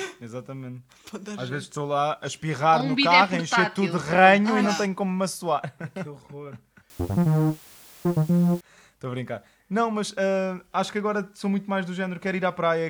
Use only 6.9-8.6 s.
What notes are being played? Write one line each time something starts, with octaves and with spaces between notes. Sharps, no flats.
F2
G2
F3
D#3
F3
D#3
F3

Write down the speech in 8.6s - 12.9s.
Estou a brincar. Não, mas ah, acho que agora sou muito mais do género, quero ir à praia,